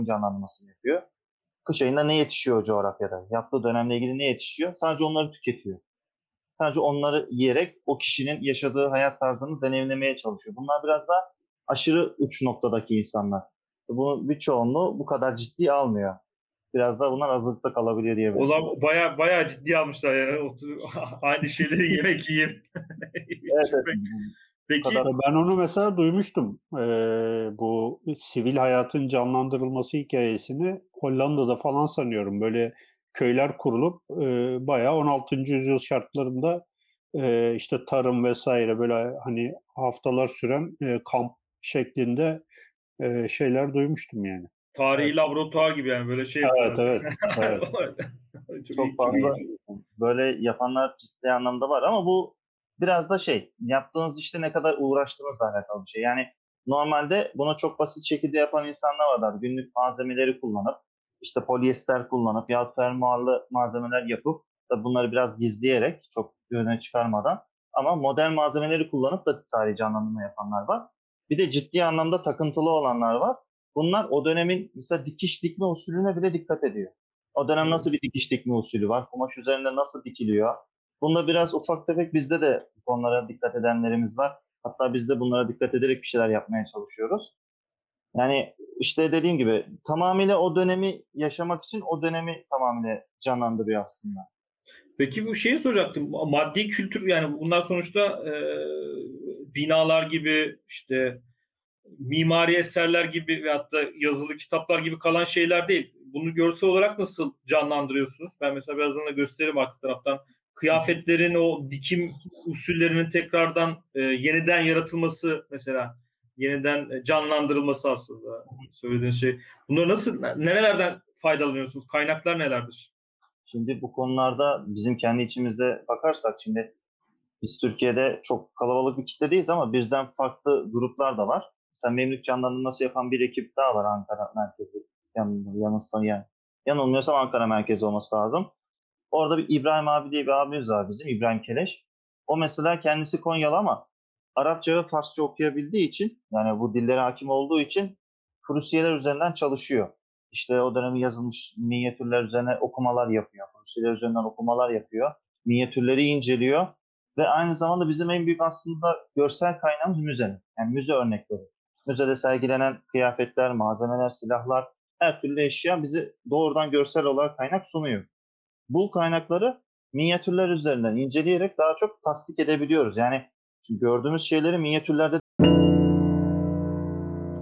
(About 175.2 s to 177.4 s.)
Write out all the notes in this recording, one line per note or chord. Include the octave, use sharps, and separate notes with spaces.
F2 D3 E4 B4 F7